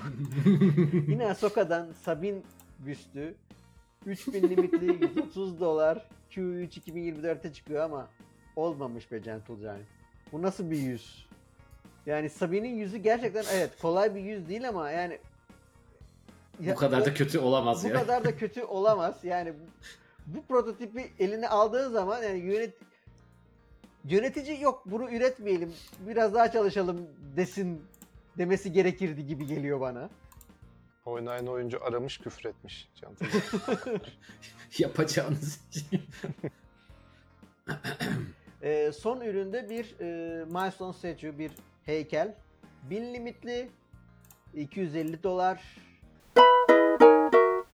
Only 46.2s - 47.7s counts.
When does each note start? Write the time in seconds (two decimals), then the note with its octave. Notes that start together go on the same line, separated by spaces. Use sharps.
46.36 B4 E5 B5
46.68 E4 G#4 B4 D#5
47.00 D#4 A#4 C#5 G#5
47.32 F#4 A#4 E5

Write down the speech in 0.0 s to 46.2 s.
yine Ahsoka'dan Sabin büstü 3000 limitli 130 dolar Q3 2024'te çıkıyor ama olmamış be Gentle Giant. Bu nasıl bir yüz? Yani Sabin'in yüzü gerçekten evet kolay bir yüz değil ama yani Bu kadar da kötü olamaz bu ya. kadar da kötü olamaz. Yani bu, bu prototipi eline aldığı zaman yani yönet yönetici yok bunu üretmeyelim biraz daha çalışalım desin demesi gerekirdi gibi geliyor bana. Oynayan oyuncu aramış küfür etmiş. Yapacağınız şey. Ee, son üründe bir e, milestone statue, bir heykel. 1000 limitli 250 dolar